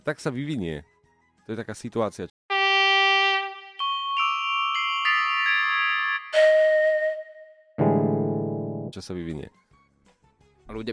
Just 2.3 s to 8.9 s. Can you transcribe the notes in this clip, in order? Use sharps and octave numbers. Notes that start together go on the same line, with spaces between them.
G4
C#6 G7
D6 E6 D7 F7
C7 F#7
D#6 A6 B6 C7 D7 F7
G#6 D7
D#5
A2 D3 E3 G3 G#3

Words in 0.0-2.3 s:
tak sa vyvinie. To je taká situácia,